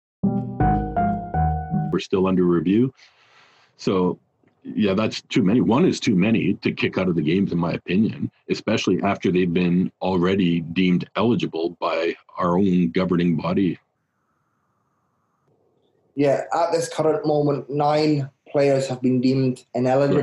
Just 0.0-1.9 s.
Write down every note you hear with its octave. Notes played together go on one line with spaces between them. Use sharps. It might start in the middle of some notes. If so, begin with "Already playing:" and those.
B2 G3
G#1 F#5
G#2 F3 G#3 F5
D#2 F#5
D#3 G3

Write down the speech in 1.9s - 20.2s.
are still under review. So, yeah, that's too many. One is too many to kick out of the games, in my opinion, especially after they've been already deemed eligible by our own governing body. Yeah, at this current moment, nine players have been deemed ineligible.